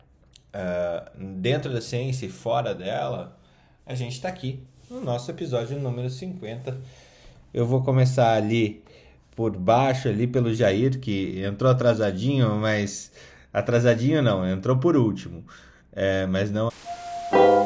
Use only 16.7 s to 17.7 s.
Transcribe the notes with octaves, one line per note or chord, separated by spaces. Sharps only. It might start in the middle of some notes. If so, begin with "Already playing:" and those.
F5
G#2 G4 B4 F5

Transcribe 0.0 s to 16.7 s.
uh, dentro da ciência e fora dela, a gente está aqui no nosso episódio número 50. Eu vou começar ali por baixo, ali pelo Jair, que entrou atrasadinho, mas. Atrasadinho não, entrou por último, é, mas não